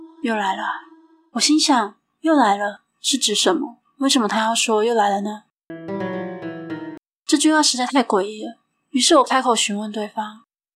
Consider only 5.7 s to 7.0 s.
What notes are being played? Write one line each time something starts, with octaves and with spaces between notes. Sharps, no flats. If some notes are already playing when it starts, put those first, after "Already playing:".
Already playing: E3
G3
F#3
F3
E3
D#3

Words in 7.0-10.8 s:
这句话实在太诡异了。于是我开口询问对方，